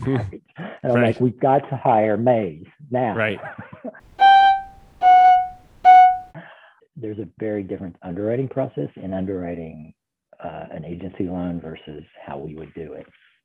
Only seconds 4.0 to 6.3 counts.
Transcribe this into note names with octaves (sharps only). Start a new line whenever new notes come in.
G5
F#5
F#5